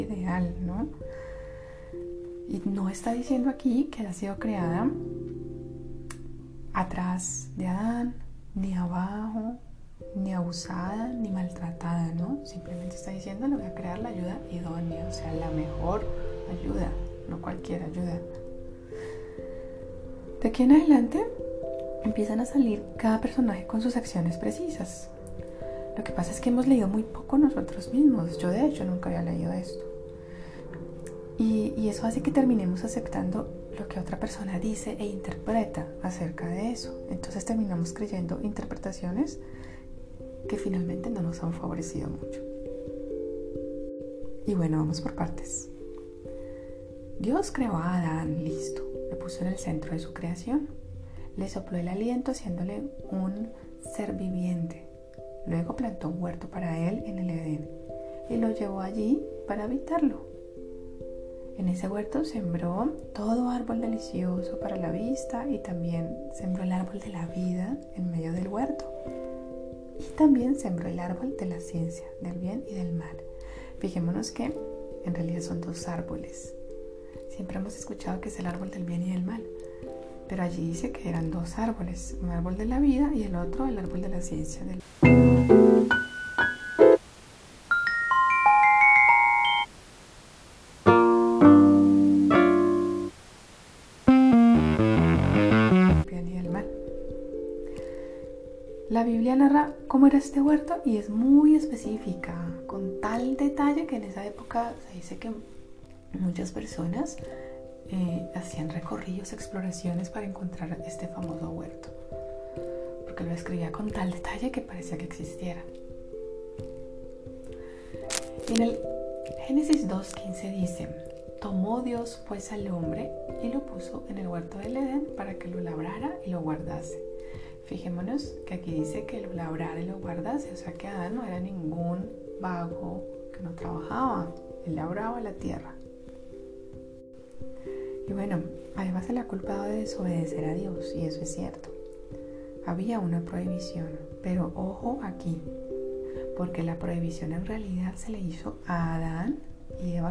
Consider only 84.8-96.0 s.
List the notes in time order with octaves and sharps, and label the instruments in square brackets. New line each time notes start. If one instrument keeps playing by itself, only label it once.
[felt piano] E2 C3 B3 C7 E7
A3 B3 F#4 G4
F#6
F#6 G#6
E4 F#4 G#4 A4 B4 C5
[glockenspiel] F6
A#6
C6
D7
G#5
C7
C#7
C7
A#5
G7
[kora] A#3 F4 D5
G2 D4
F4 C#5 D5 E5
[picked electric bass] C4
A#3
D#2
A2
E2
F#1
G#2
A2
F#3
D#2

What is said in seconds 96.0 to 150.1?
bien y del mal. La Biblia narra cómo era este huerto y es muy específica, con tal detalle que en esa época se dice que muchas personas eh, hacían recorridos, exploraciones para encontrar este famoso huerto, porque lo escribía con tal detalle que parecía que existiera. en el Génesis 2.15 dice, Tomó Dios pues al hombre y lo puso en el huerto del Edén para que lo labrara y lo guardase. Fijémonos que aquí dice que lo labrara y lo guardase, o sea que Adán no era ningún vago que no trabajaba, él labraba la tierra. Y bueno, además se le ha culpado de desobedecer a Dios, y eso es cierto. Había una prohibición, pero ojo aquí, porque la prohibición en realidad se le hizo a Adán y Eva